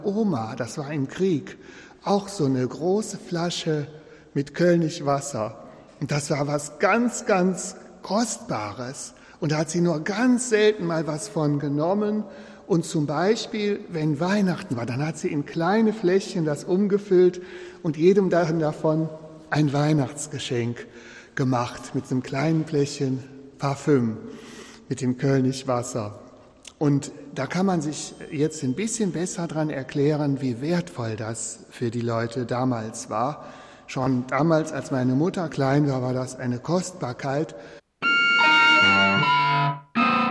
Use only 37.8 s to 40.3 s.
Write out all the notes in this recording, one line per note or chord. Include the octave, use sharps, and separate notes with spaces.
F6 C#7
D#5 A#5
G2
D3 B5
A#3 C4 D#6 E6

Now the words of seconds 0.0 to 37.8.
Oma, das war im Krieg, auch so eine große Flasche mit Kölnisch Wasser. Und das war was ganz, ganz Kostbares. Und da hat sie nur ganz selten mal was von genommen. Und zum Beispiel, wenn Weihnachten war, dann hat sie in kleine Fläschchen das umgefüllt und jedem davon ein Weihnachtsgeschenk gemacht mit einem kleinen Fläschchen Parfüm mit dem Kölnisch Wasser. Und da kann man sich jetzt ein bisschen besser dran erklären, wie wertvoll das für die Leute damals war. Schon damals, als meine Mutter klein war, war das eine Kostbarkeit.